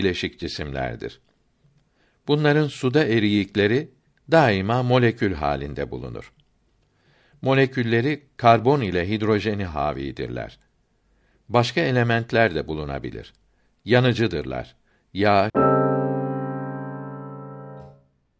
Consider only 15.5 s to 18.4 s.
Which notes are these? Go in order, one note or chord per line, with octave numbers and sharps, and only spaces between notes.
C#3 G3 C4 A4 D#5 E6